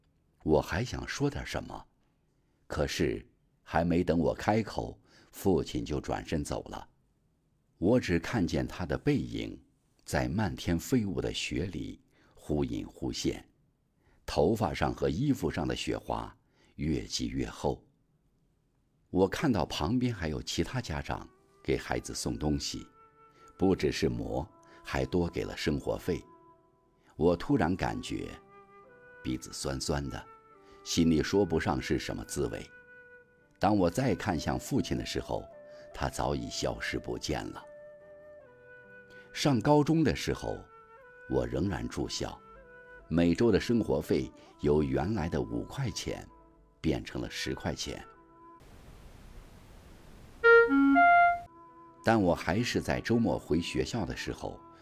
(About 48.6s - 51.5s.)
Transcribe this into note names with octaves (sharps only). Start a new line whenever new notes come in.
A#4
C#4
F5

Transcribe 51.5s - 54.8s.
但我还是在周末回学校的时候